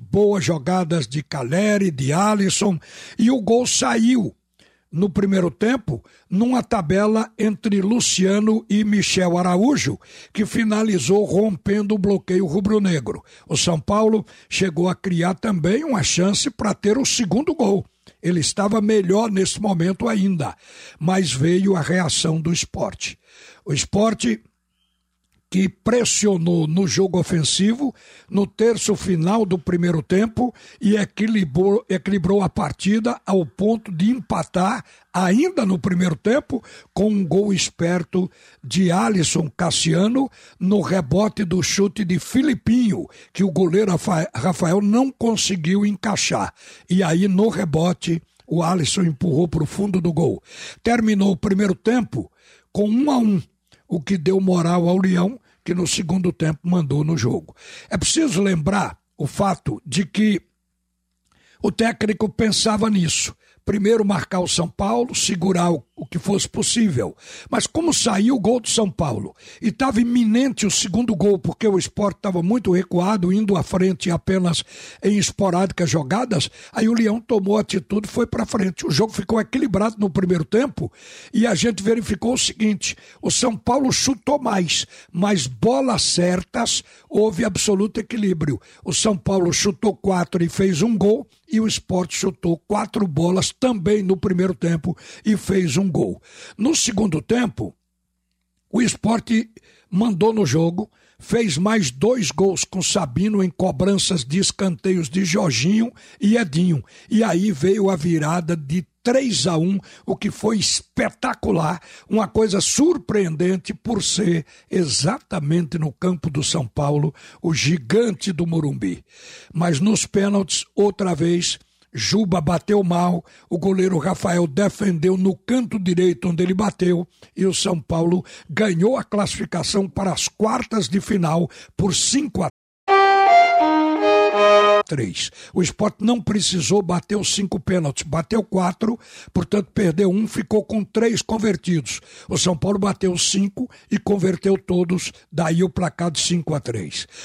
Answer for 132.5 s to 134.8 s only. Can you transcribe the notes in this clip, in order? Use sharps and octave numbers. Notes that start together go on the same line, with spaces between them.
G4
F5
D#4
G#4 D#5
G#3 D#5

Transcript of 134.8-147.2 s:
3. O esporte não precisou bater os cinco pênaltis, bateu quatro, portanto perdeu um, ficou com três convertidos. O São Paulo bateu cinco e converteu todos, daí o placar de 5 a 3.